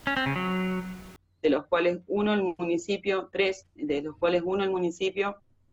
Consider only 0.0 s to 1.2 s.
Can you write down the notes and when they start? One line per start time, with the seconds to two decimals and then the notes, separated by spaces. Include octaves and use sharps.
0.07 C#4
0.17 C4
0.26 C#3
0.36 F#3